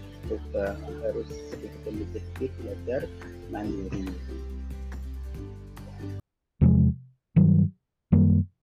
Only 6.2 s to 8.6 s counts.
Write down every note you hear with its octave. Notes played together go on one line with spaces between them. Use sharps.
E2 C3 F3 G#3
G2 D#3 F#3
F#2 D#3 G3 A#3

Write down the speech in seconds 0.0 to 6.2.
juga harus sedikit demi sedikit belajar mandiri